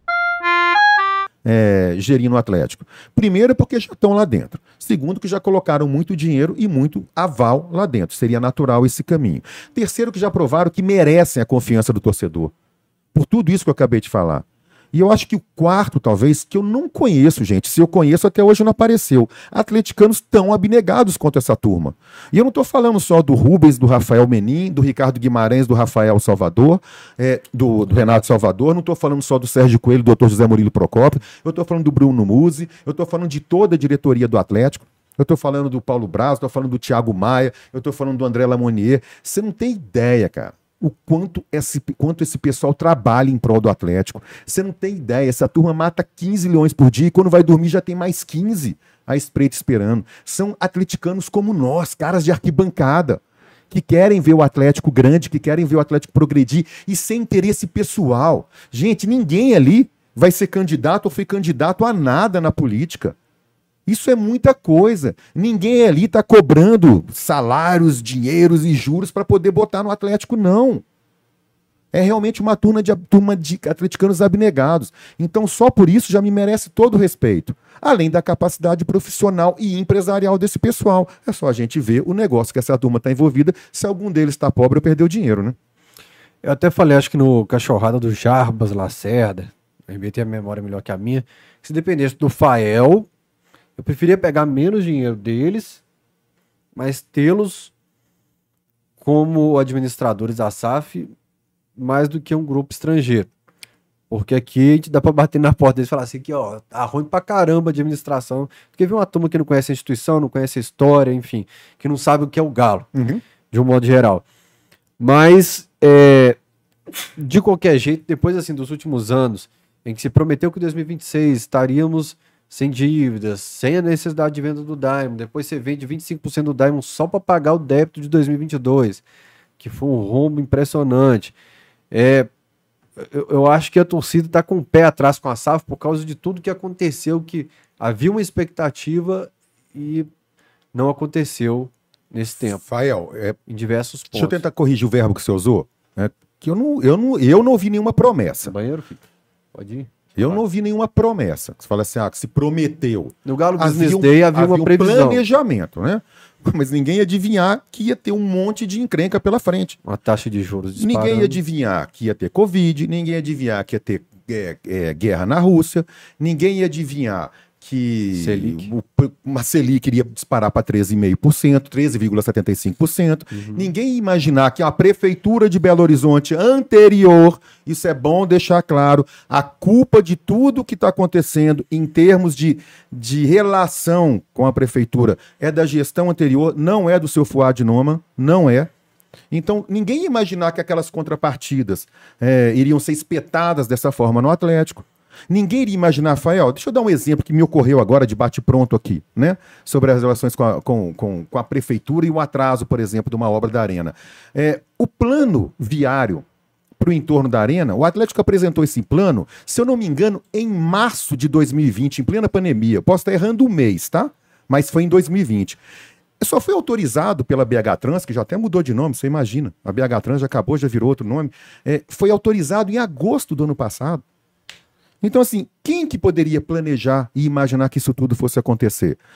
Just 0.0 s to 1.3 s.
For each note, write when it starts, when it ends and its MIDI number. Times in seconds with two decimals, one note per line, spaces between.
0.08 0.38 77
0.43 0.72 65
0.75 0.95 80
0.98 1.23 67